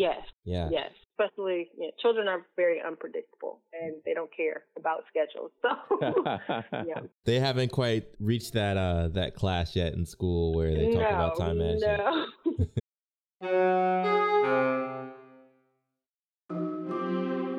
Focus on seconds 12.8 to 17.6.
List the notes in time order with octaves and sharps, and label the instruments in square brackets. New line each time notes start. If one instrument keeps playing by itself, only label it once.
[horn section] F#3
G#4
C3
[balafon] F3 D#4 F#4
[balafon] F#3 F4 D6 [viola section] C4 G4